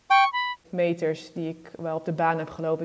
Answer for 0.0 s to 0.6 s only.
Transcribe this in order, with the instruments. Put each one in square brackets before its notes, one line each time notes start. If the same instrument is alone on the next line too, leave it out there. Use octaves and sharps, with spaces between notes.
[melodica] G5 [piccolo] C#6
[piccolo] B5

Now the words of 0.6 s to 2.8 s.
meters die ik wel op de baan heb gelopen.